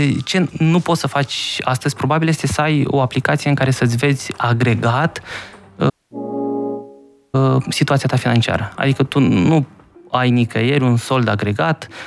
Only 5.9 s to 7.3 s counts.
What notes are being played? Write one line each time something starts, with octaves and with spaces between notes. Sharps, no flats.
A#2 G#3 C#4 G#4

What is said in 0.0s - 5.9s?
ce nu poți să faci astăzi, probabil, este să ai o aplicație în care să-ți vezi agregat Uh,